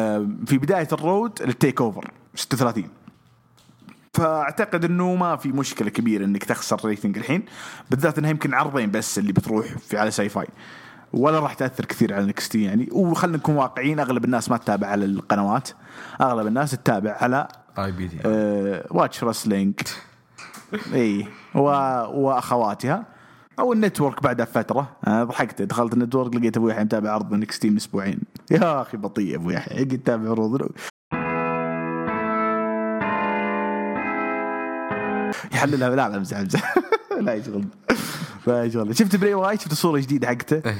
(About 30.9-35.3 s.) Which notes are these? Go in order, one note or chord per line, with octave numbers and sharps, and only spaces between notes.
E3 B3 E4 G#4
A3 E4 A4
G#3 D4 F4 B4
C4 E4 G#4
G#3 C4 G#4 B4